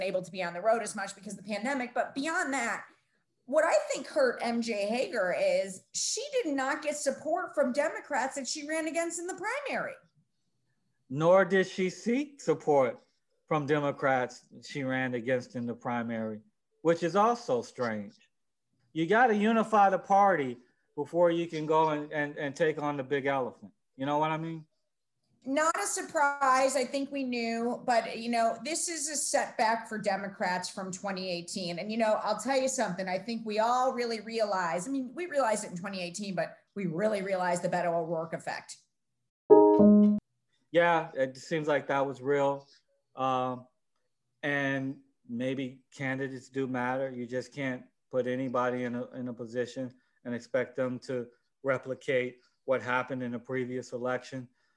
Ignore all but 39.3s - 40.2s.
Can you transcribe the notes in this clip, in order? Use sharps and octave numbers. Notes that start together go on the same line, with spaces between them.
D#4 G#4
G#3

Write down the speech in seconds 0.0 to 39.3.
able to be on the road as much because of the pandemic. But beyond that, what I think hurt MJ Hegar is she did not get support from Democrats that she ran against in the primary. Nor did she seek support from Democrats she ran against in the primary, which is also strange. You got to unify the party before you can go and, and, and take on the big elephant. You know what I mean? Not a surprise. I think we knew, but you know, this is a setback for Democrats from 2018. And you know, I'll tell you something. I think we all really realize. I mean, we realized it in 2018, but we really realized the Beto O'Rourke effect.